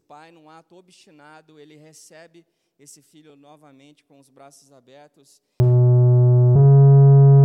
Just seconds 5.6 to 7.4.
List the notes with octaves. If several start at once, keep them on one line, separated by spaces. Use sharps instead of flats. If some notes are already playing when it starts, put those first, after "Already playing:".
Already playing: B2
C#3